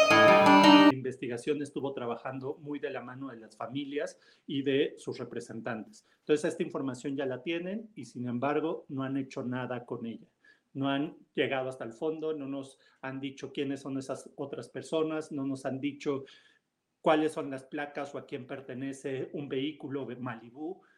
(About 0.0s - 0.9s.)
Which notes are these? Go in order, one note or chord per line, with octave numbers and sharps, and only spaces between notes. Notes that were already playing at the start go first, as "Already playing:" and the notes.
Already playing: D#5
A2
G3
D4
D#4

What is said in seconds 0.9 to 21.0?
investigación estuvo trabajando muy de la mano de las familias y de sus representantes. Entonces, esta información ya la tienen y, sin embargo, no han hecho nada con ella no han llegado hasta el fondo, no nos han dicho quiénes son esas otras personas, no nos han dicho cuáles son las placas o a quién pertenece un vehículo de Malibú